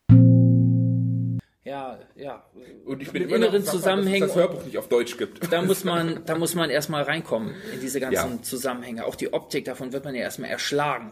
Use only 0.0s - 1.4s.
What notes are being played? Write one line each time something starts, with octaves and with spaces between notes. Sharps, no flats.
A#2 F3 C4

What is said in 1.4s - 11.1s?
ja, ja. Und ich bin mit immer inneren Zusammenhängen. Dass das Hörbuch nicht auf Deutsch gibt. Da muss man, da muss man erstmal reinkommen in diese ganzen ja. Zusammenhänge. Auch die Optik, davon wird man ja erstmal erschlagen.